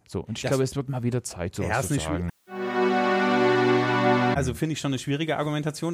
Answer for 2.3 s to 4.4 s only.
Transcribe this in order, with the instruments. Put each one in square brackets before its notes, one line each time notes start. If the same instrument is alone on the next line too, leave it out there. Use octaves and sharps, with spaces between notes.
[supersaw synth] B2 G3 F#4
D4